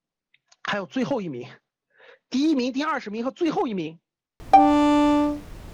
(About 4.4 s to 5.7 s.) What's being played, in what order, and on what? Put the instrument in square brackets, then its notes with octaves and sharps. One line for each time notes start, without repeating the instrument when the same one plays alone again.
[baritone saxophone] D4 [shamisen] G5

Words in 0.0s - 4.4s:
还有最后一名，第一名、第二十名和最后一名，